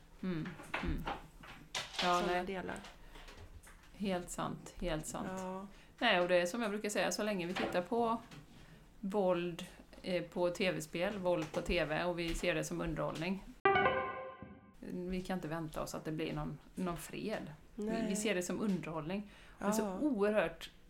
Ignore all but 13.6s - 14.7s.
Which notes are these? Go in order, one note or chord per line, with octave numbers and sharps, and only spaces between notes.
G4
F#5
C5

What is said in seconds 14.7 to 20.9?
Vi kan inte vänta oss att det blir någon, någon fred. Vi, vi ser det som underhållning. Det är så Ja. oerhört